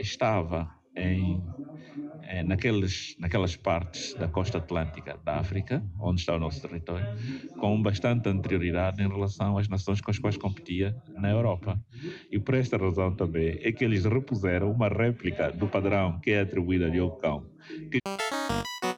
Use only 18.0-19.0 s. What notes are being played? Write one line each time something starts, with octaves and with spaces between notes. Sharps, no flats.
G3
A4 E5 F5
C#4 D#4
G1 A#3
B5
F#3 B3 F#4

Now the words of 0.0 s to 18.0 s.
estava em é, naqueles, naquelas partes da costa atlântica da África, onde está o nosso território, com bastante anterioridade em relação às nações com as quais competia na Europa. E por esta razão também é que eles repuseram uma réplica do padrão que é atribuído a Diogo Cão, que